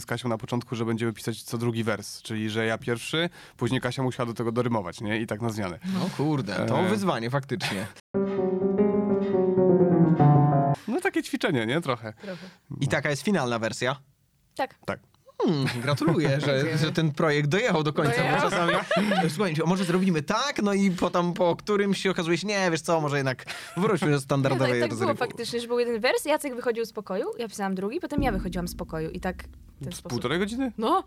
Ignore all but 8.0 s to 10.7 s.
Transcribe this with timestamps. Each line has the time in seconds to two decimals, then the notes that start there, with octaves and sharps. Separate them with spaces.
8.14 G3
8.37 F#3
8.62 G3
8.78 G#3
8.93 G#3
9.09 G3
9.33 F#3
9.57 F#3
9.69 F3
9.80 F3
9.92 E3
10.04 D#3
10.19 D3
10.36 D3
10.52 C#3